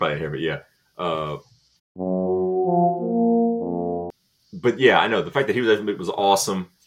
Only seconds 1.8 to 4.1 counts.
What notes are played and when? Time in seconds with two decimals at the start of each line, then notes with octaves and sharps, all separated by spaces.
1.98 F#2
2.28 F#4
2.66 F3
3.01 A#3
3.59 F2